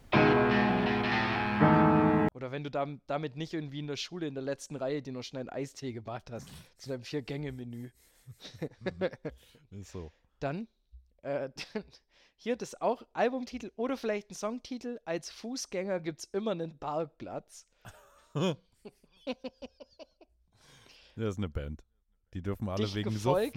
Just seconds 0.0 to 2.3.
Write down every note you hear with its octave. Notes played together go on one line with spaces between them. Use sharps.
C#2 B2 D#3 G#3
A2
G#2
F#2
G#2
G#2
A2
G#2
E2 D#3 A3 D#4 A4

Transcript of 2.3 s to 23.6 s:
Oder wenn du dam damit nicht irgendwie in der Schule in der letzten Reihe dir noch schnell einen Eistee gemacht hast. zu deinem Vier-Gänge-Menü. Ist so. Dann, äh, hier das auch Albumtitel oder vielleicht ein Songtitel. Als Fußgänger gibt es immer einen Parkplatz. Das ist eine Band. Die dürfen alle Dich wegen gefolgt?